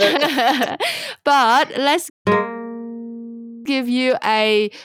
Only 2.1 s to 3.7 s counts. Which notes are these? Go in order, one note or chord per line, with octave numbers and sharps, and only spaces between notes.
G#3 A#3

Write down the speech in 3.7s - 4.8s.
give you a